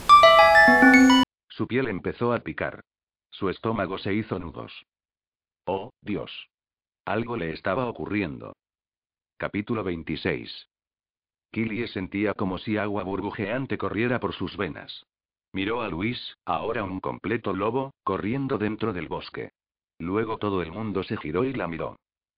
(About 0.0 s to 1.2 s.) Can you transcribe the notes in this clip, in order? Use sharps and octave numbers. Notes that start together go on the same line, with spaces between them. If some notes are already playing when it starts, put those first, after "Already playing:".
D6
E5
G#5
A6
B3
C4
C#7
B5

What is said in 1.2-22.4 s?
Su piel empezó a picar. Su estómago se hizo nudos. Oh, Dios. Algo le estaba ocurriendo. Capítulo 26. Killy sentía como si agua burbujeante corriera por sus venas. Miró a Luis, ahora un completo lobo, corriendo dentro del bosque. Luego todo el mundo se giró y la miró.